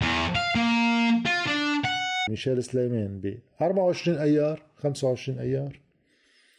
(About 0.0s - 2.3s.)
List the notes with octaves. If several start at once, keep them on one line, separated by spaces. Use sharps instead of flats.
E2
F5
A#3
F4
D4
F#5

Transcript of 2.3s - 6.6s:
ميشيل سليمان ب 24 أيار 25 أيار